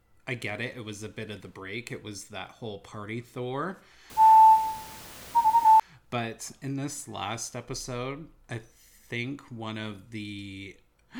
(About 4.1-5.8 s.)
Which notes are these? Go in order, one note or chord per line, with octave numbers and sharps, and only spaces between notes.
A5
A#5
A5
A#5
A5